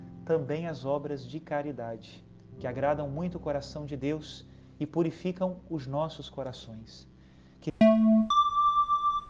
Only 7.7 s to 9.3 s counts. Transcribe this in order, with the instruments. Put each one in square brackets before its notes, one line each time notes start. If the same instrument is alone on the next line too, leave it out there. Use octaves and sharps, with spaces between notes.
[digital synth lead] A3
D6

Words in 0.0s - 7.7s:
também as obras de caridade, que agradam muito o coração de Deus e purificam os nossos corações. Que